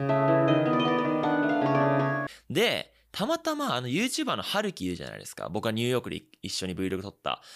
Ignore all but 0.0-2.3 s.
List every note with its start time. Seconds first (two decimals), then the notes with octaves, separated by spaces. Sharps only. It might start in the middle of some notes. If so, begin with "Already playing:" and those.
Already playing: C#3
0.09 A3 E5
0.28 E3
0.48 D#3 D#5
0.66 B3
0.73 D5
0.79 D#5
0.85 B3 D5
0.98 D5
1.05 D#3
1.23 D4 F#5
1.43 A3
1.49 F5
1.61 C#3 C#5
1.75 D5
1.80 D4
1.99 D4 C#5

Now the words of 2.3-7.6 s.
で、たまたまあの YouTuber の春樹いるじゃないですか。僕はニューヨークで一緒に Vlog 撮った。